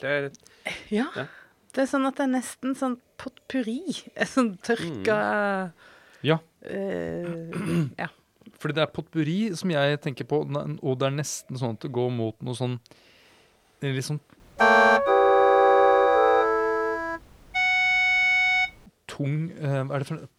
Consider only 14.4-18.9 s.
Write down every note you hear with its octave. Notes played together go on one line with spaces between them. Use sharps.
A3 A#3 C#5 G5
E4 G4 B4 G5 D#6
A4
F#5